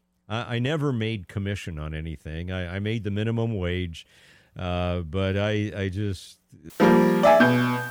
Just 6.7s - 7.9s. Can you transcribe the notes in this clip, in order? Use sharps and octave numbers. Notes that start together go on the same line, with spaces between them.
F3 G3 A#3
D5 E5 G#5
B2 G6